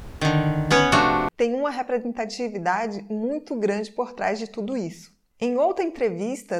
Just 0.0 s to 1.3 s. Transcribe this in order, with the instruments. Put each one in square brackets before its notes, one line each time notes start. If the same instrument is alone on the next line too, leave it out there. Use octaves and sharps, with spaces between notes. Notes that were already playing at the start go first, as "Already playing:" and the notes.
[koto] D3 D#3
B3 C#4 B4 C#5
C3 F3 A3 D4 F#4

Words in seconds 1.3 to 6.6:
Tem uma representatividade muito grande por trás de tudo isso. Em outra entrevista,